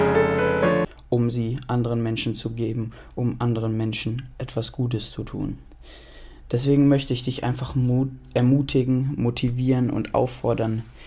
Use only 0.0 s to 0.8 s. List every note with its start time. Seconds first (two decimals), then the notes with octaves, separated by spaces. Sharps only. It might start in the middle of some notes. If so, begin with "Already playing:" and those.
Already playing: F1 F2 C#3 G#3
0.15 A4
0.38 B4
0.62 D3 F3 A3 C#5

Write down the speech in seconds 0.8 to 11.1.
um sie anderen Menschen zu geben, um anderen Menschen etwas Gutes zu tun. Deswegen möchte ich dich einfach ermutigen, motivieren und auffordern,